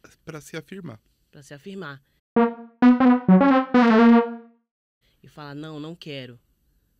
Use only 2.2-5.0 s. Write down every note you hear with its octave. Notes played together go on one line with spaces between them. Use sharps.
A#3
B3
C4
B3
F#3
C#4
C4
B3
A#3
A3
A#3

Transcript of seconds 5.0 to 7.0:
e falar, não, não quero.